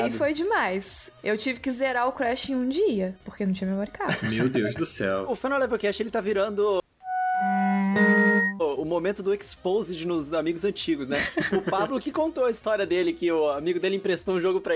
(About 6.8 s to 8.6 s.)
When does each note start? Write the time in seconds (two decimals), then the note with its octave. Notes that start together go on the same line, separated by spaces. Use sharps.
7.03 F#5
7.38 G3
7.96 G#3 A#4 A#6